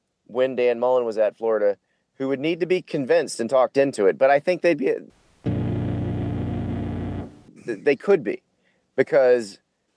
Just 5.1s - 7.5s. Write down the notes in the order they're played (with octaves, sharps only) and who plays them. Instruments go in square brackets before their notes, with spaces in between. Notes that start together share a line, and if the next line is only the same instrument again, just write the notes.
[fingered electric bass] A#1 F#2 A#2 D3